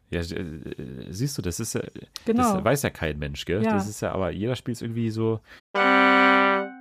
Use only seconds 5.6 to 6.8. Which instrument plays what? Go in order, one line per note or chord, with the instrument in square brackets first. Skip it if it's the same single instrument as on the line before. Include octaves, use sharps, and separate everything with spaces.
[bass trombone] G3 [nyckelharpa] C4 F#5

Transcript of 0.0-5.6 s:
Ja, äh, siehst du, das ist ja, Genau. das weiß ja kein Mensch, gell? Ja. Das ist ja, aber jeder spielt irgendwie so.